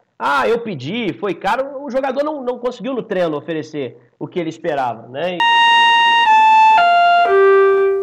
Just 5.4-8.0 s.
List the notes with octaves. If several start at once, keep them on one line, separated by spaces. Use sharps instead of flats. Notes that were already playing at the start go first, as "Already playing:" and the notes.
Already playing: A#5
A5
F5
G4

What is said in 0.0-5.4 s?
Ah, eu pedi, foi caro, o jogador não, não conseguiu no treino oferecer o que ele esperava, né?